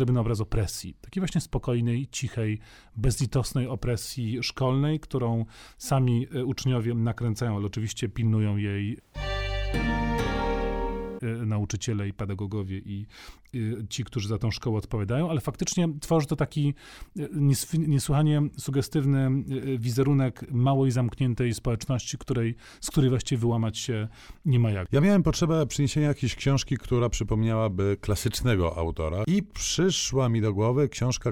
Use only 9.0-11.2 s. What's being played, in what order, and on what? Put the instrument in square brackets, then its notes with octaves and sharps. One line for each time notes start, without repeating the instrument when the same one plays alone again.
[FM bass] G1 [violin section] G4 D5
[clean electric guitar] D#3 A#3 [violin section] A#4 [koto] D5
[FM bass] D#1 [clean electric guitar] G3 C4 [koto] A#3 C#4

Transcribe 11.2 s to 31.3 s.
e, nauczyciele i pedagogowie i ci, którzy za tą szkołę odpowiadają, ale faktycznie tworzy to taki y, niesłychanie sugestywny y, wizerunek małej, zamkniętej społeczności, której, z której właściwie wyłamać się nie ma jak. Ja miałem potrzebę przyniesienia jakiejś książki, która przypomniałaby klasycznego autora i przyszła mi do głowy książka,